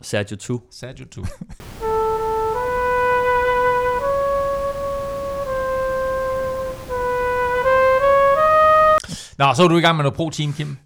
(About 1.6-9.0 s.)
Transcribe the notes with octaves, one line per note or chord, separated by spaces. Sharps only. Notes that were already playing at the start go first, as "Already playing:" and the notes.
A4
A4
B4
C#5
C#5
C5
B4
C5
C#5
D#5